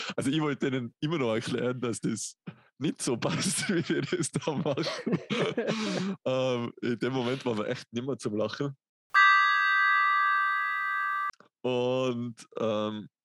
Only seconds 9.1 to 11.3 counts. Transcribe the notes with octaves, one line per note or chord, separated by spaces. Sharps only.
D6 D#6 G6 G#6 B6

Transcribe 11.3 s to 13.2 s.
Und ähm,